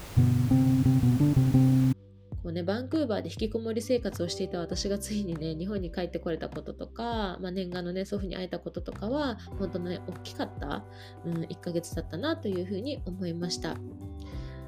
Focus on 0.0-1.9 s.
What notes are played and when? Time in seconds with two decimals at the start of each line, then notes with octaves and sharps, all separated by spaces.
0.17 G2 B2 D3 B3
0.51 C3 C4
0.85 C3 C4
1.02 B2 B3
1.20 D3 D4
1.36 C3 C4
1.54 C3 C4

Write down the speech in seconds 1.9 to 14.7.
こうね、バンクーバーで引きこもり生活をしていた私がついにね、日本に帰ってこれたこととか、まあ、念願のね、祖父に会えたこととかは、本当ね、大きかった、うん、1ヶ月だったなというふうに思いました。